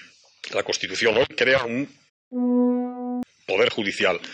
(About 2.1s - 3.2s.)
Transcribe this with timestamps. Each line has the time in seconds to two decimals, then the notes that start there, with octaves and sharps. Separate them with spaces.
2.34 B3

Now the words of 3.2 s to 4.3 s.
Poder Judicial